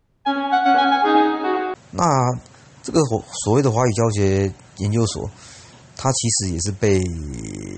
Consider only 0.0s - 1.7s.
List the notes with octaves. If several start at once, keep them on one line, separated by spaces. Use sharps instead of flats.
C#4 G#5
F#5
C#4 F#5
G#5
G#5
D#4 G#4
F#4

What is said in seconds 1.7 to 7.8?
那这个所谓的华语教学研究所。它其实也是被